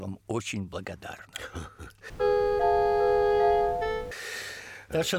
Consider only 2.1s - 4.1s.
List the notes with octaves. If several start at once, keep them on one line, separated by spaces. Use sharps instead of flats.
G#4 B4
G#4 F5 A5
B4
F5 A5
A4 B4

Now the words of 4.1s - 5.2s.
Так что